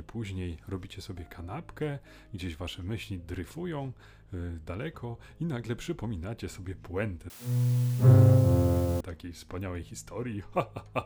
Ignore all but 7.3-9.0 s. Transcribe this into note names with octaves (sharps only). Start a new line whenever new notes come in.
B2
G#2 C3
F2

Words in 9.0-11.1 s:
takiej wspaniałej historii.